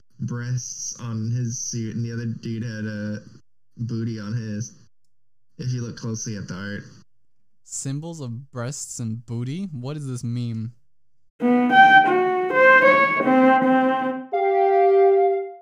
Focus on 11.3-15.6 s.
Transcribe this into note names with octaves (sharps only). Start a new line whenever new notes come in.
B3
G5
F#4
C5
C#5
C4
C4
G4 F5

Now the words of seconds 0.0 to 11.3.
breasts on his suit, and the other dude had a uh, booty on his. If you look closely at the art, Symbols of breasts and booty. What is this meme?